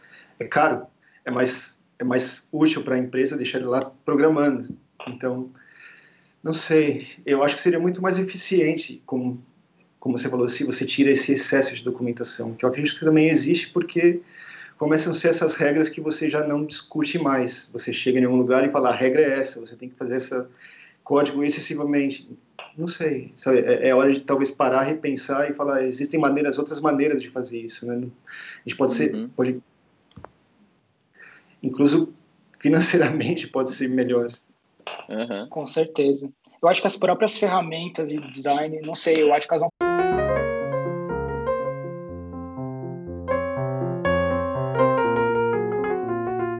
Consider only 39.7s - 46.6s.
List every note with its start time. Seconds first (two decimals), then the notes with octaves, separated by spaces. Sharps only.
39.81 F4
39.86 F3
39.99 F#4
40.12 C#2
40.18 D#5
40.28 C5
40.35 A#3 C#5
40.61 C#3
40.72 C5
40.85 F3
41.09 C#2 A#4
41.28 A#4
41.34 A#3
41.47 C5
41.59 C#3
41.65 C5
41.84 F3
42.09 F2
42.33 C4
42.57 C3
42.83 F3
43.07 F2
43.28 C5
43.31 C4 C#5
43.57 C3
43.81 F3
44.05 F2 C#5
44.30 C4
44.55 C3
44.75 A#4
44.79 C4 C5
44.98 A#4
45.04 A#2
45.16 A#4
45.29 A#2
45.35 A#4
45.53 F#3 G#4
45.72 G#4
45.78 C4
45.84 G#4
45.90 F#4
46.03 A#2
46.08 F4
46.27 A#2 F#4
46.39 F4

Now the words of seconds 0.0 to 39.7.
é caro, é mais, é mais útil para a empresa deixar ele lá programando. Então, não sei, eu acho que seria muito mais eficiente, como, como você falou, se você tira esse excesso de documentação, que eu acredito que também existe porque começam a ser essas regras que você já não discute mais. Você chega em um lugar e fala, a regra é essa, você tem que fazer essa código excessivamente. Não sei, sabe? É, é, hora de talvez parar, repensar e falar, existem maneiras, outras maneiras de fazer isso, né? A gente pode ser, uhum. pode, incluso financeiramente pode ser melhor. Uhum. Com certeza. Eu acho que as próprias ferramentas de design, não sei, eu acho que elas vão